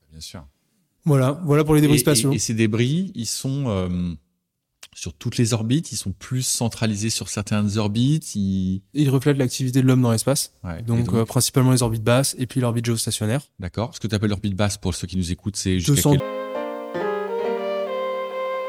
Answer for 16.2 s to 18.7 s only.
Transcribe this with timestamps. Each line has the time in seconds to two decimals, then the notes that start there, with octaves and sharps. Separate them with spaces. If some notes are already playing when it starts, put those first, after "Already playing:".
Already playing: G#3 C4 C5
16.55 A#3 D4
16.94 F3
17.00 G3 G#4
17.30 A#4
17.39 G#3
17.44 G3 A#3
17.60 D5
17.89 C5
18.33 C5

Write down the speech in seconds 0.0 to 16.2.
Bien sûr. Voilà, voilà pour les débris Et, spatiaux. et- et ces débris, ils sont euh, sur toutes les orbites, ils sont plus centralisés sur certaines orbites. Ils... Ils reflètent l'activité de l'homme dans l'espace. Ouais. Donc, euh, principalement les orbites basses et puis l'orbite géostationnaire. D'accord. Ce que tu appelles l'orbite basse pour ceux qui nous écoutent, c'est jusqu'à 200 quel-